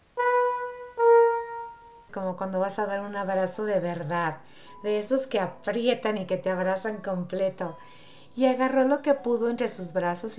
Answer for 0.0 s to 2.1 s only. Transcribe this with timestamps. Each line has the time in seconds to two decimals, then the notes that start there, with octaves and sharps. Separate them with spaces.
0.18 B4
0.98 A#4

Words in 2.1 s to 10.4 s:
como cuando vas a dar un abrazo de verdad, de esos que aprietan y que te abrazan completo. Y agarró lo que pudo entre sus brazos